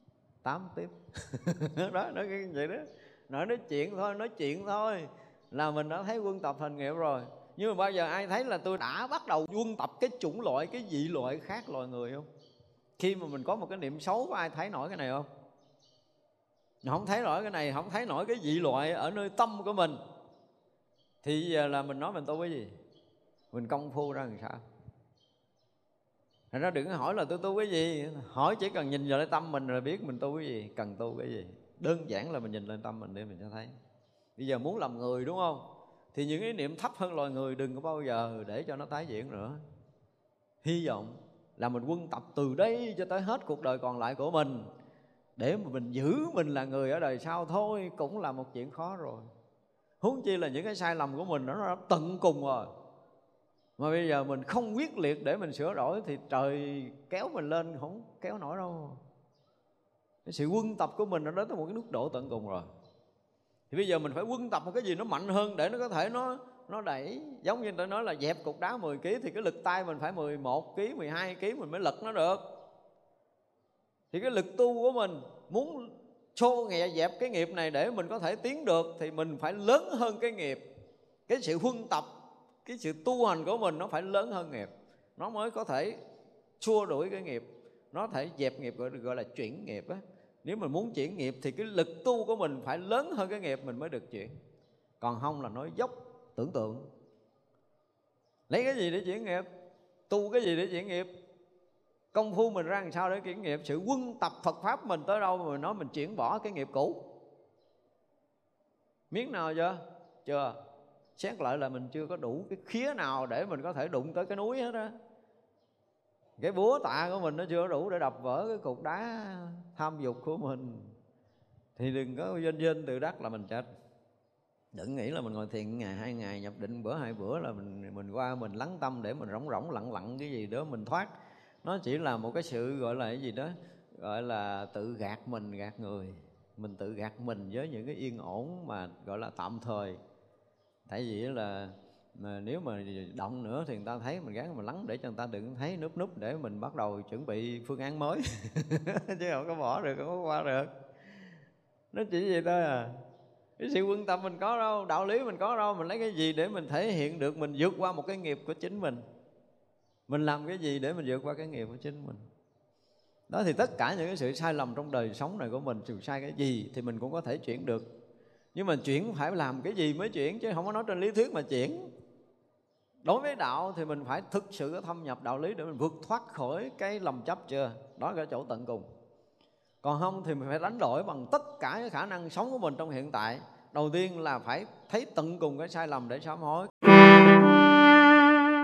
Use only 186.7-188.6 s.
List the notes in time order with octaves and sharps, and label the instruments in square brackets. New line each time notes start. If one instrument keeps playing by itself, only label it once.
[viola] E3 G3
D4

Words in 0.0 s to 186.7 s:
tám tiếp. Đó nó cái, vậy đó. Nói nói chuyện thôi, nói chuyện thôi, là mình đã thấy quân tập thành nghiệp rồi. Nhưng mà bao giờ ai thấy là tôi đã bắt đầu quân tập cái chủng loại, cái dị loại khác loài người không? Khi mà mình có một cái niệm xấu có ai thấy nổi cái này không? Không thấy nổi cái này, không thấy nổi cái dị loại ở nơi tâm của mình. Thì giờ là mình nói mình tu cái gì? Mình công phu ra làm sao? Thành ra đừng hỏi là tôi tu cái gì. Hỏi chỉ cần nhìn vào cái tâm mình rồi biết mình tu cái gì, Cần tu cái gì. Đơn giản là mình nhìn lên tâm mình để mình cho thấy. Bây giờ muốn làm người, đúng không? Thì những ý niệm thấp hơn loài người Đừng có bao giờ để cho nó tái diễn nữa. Hy vọng là mình quân tập từ đây cho tới hết cuộc đời còn lại của mình. Để mà mình giữ mình là người ở đời sau thôi, Cũng là một chuyện khó rồi. Huống chi là những cái sai lầm của mình, Nó đã tận cùng rồi. Mà bây giờ mình không quyết liệt để mình sửa đổi thì trời kéo mình lên, không kéo nổi đâu. Cái sự quân tập của mình nó đến tới một cái mức độ tận cùng rồi. Thì bây giờ mình phải quân tập một cái gì nó mạnh hơn để nó có thể nó nó đẩy. Giống như tôi nói là dẹp cục đá 10 kg thì cái lực tay mình phải 11 kg 12 kg mình mới lật nó được thì cái lực tu của mình muốn xô nhẹ dẹp cái nghiệp này để mình có thể tiến được thì mình phải lớn hơn cái nghiệp. Cái sự huân tập cái sự tu hành của mình nó phải lớn hơn nghiệp. Nó mới có thể xua đuổi cái nghiệp. Nó thể dẹp nghiệp gọi, gọi là chuyển nghiệp á. Nếu mình muốn chuyển nghiệp thì cái lực tu của mình phải lớn hơn cái nghiệp mình mới được chuyển. Còn không là nói dốc tưởng tượng. Lấy cái gì để chuyển nghiệp? Tu cái gì để chuyển nghiệp? Công phu mình ra làm sao để kiểm nghiệm? Sự quân tập Phật pháp mình tới đâu mà nói mình chuyển bỏ cái nghiệp cũ. Miếng nào chưa? Chưa. Xét lại là mình chưa có đủ cái khía nào để mình có thể đụng tới cái núi hết á. Cái búa tạ của mình nó chưa đủ để đập vỡ cái cục đá tham dục của mình. Thì đừng có doanh doanh từ đắc là mình chết. Đừng nghĩ là mình ngồi thiền ngày hai ngày, nhập định bữa hai bữa là mình mình qua mình lắng tâm để mình rỗng rỗng lặng lặng cái gì đó mình thoát nó chỉ là một cái sự gọi là cái gì đó, gọi là tự gạt mình, gạt người. Mình tự gạt mình với những cái yên ổn mà gọi là tạm thời. Tại vì là, mà nếu mà động nữa thì người ta thấy mình gắng mình lắng để cho người ta đừng thấy núp núp để mình bắt đầu chuẩn bị phương án mới. Chứ không có bỏ được, không có qua được. Nó chỉ vậy thôi à. Cái sự quân tâm mình có đâu, đạo lý mình có đâu, mình lấy cái gì để mình thể hiện được mình vượt qua một cái nghiệp của chính mình mình làm cái gì để mình vượt qua cái nghiệp của chính mình? Đó thì tất cả những cái sự sai lầm trong đời sống này của mình, dù sai cái gì thì mình cũng có thể chuyển được. Nhưng mà chuyển phải làm cái gì mới chuyển chứ không có nói trên lý thuyết mà chuyển. Đối với đạo thì mình phải thực sự thâm nhập đạo lý để mình vượt thoát khỏi cái lầm chấp chưa? Đó là cái chỗ tận cùng. Còn không thì mình phải đánh đổi bằng tất cả cái khả năng sống của mình trong hiện tại. Đầu tiên là phải thấy tận cùng cái sai lầm để sám hối.